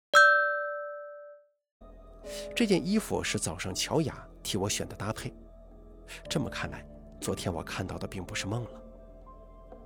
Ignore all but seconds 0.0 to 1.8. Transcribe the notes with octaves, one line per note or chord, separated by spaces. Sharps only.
D5 E6 G6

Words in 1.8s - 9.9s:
这件衣服是早上乔雅替我选的搭配，这么看来，昨天我看到的并不是梦了。